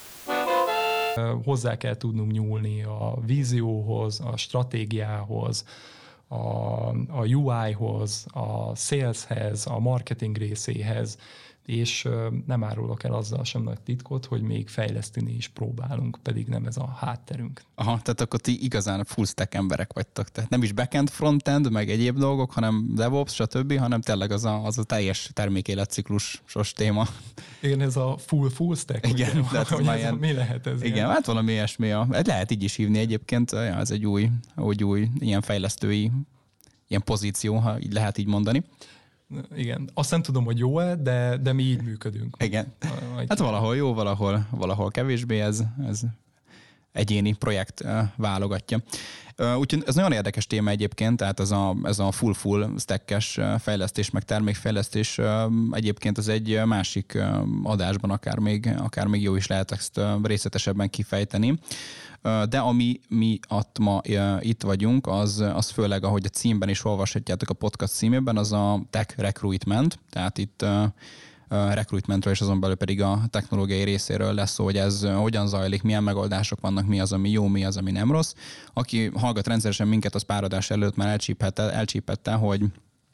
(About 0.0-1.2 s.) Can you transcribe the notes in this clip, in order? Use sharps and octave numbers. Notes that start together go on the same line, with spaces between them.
B3 D4 F#4
F4 B4 C5
A4 F5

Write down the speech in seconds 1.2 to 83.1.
hozzá kell tudnunk nyúlni a vízióhoz, a stratégiához, a, a UI-hoz, a saleshez, a marketing részéhez, és nem árulok el azzal sem nagy titkot, hogy még fejleszteni is próbálunk, pedig nem ez a hátterünk. Aha, tehát akkor ti igazán full stack emberek vagytok. Tehát nem is backend, frontend, meg egyéb dolgok, hanem DevOps, stb., hanem tényleg az a, az a teljes termékéletciklusos téma. Igen, ez a full full stack. Igen, tehát hogy ez ilyen, mi lehet ez? Igen, ilyen? hát valami ilyesmi. A, lehet így is hívni egyébként, ez egy új, úgy új ilyen fejlesztői ilyen pozíció, ha így lehet így mondani. Igen, azt nem tudom, hogy jó-e, de, de mi így működünk. Igen. Hát valahol jó, valahol, valahol kevésbé, ez, ez egyéni projekt válogatja. Úgyhogy ez nagyon érdekes téma egyébként, tehát ez a, ez a full-full stackes fejlesztés, meg termékfejlesztés egyébként az egy másik adásban akár még, akár még jó is lehet ezt részletesebben kifejteni. De ami mi att ma itt vagyunk, az, az főleg, ahogy a címben is olvashatjátok a podcast címében, az a tech recruitment, tehát itt recruitmentről, és azon belül pedig a technológiai részéről lesz szó, hogy ez hogyan zajlik, milyen megoldások vannak, mi az, ami jó, mi az, ami nem rossz. Aki hallgat rendszeresen minket, az páradás előtt már elcsípette, elcsípette hogy